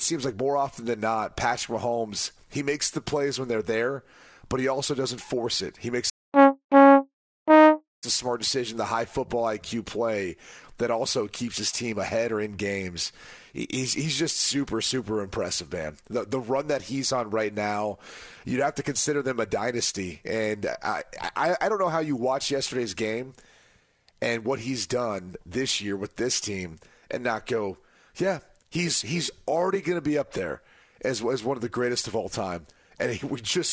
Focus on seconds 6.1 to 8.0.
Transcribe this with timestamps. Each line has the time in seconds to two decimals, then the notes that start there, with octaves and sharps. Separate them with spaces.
6.35 C#4
6.73 C#4
7.48 D#4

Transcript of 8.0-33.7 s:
the smart decision, the high football IQ play that also keeps his team ahead or in games. He's, he's just super, super impressive, man. The, the run that he's on right now, you'd have to consider them a dynasty. And I, I, I don't know how you watch yesterday's game and what he's done this year with this team and not go, yeah, he's he's already going to be up there as as one of the greatest of all time, and he, we just